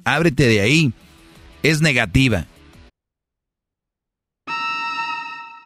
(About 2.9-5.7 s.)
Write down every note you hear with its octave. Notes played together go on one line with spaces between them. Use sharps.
A#5 E6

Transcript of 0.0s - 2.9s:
Ábrete de ahí. Es negativa.